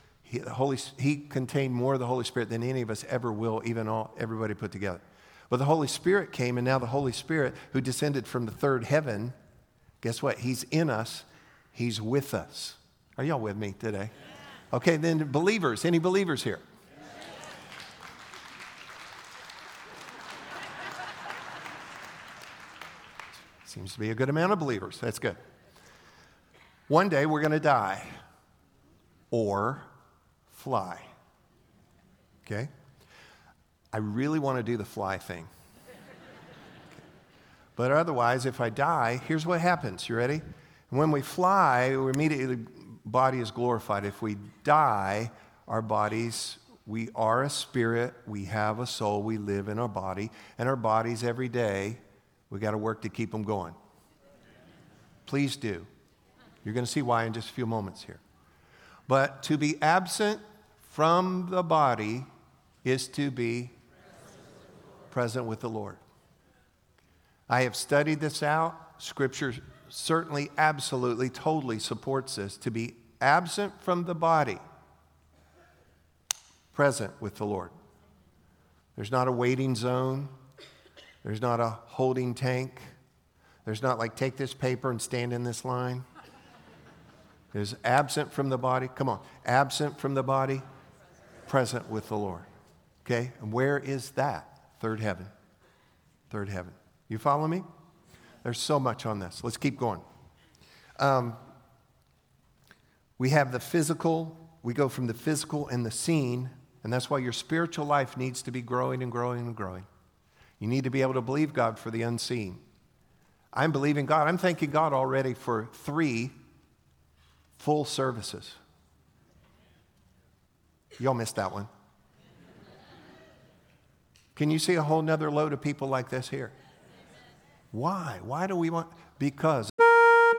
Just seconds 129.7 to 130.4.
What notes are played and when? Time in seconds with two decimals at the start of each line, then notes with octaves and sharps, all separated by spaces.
129.80 A#4